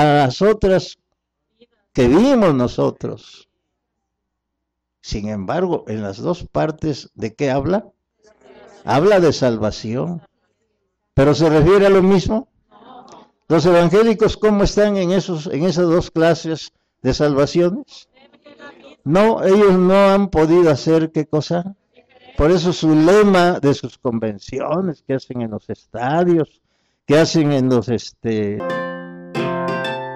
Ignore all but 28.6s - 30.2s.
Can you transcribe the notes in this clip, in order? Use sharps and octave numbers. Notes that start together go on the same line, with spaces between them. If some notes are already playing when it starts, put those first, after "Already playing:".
Already playing: F3 C4 C5
D5
C3 F3 C4 C5
G4
A5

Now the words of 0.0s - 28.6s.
las otras que vimos nosotros. Sin embargo, en las dos partes, ¿de qué habla? Habla de salvación. ¿Pero se refiere a lo mismo? ¿Los evangélicos cómo están en, esos, en esas dos clases de salvaciones? No, ellos no han podido hacer qué cosa. Por eso su lema de sus convenciones que hacen en los estadios, que hacen en los este,